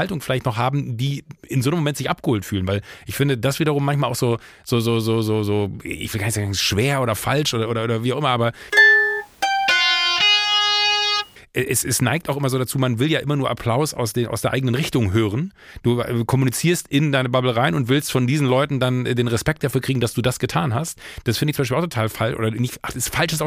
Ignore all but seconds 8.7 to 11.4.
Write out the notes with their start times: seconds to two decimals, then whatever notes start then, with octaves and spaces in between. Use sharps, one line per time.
8.73 G#4 A5
9.42 G5
9.69 F4 F#5
10.21 G#4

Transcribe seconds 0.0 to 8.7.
Haltung vielleicht noch haben, die in so einem Moment sich abgeholt fühlen, weil ich finde das wiederum manchmal auch so, so, so, so, so, so, ich will gar nicht sagen schwer oder falsch oder, oder, oder wie auch immer, aber